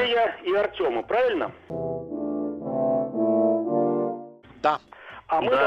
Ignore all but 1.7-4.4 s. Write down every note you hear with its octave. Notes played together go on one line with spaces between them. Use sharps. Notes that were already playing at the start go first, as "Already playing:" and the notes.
Already playing: E2 C3 E3
E2 E3 A3 D4 F4
D2 C3 E3 A3 C4
A#2 A3 E4
D3 G3 A#3 D4 F4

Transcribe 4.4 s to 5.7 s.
Да. А мы Да.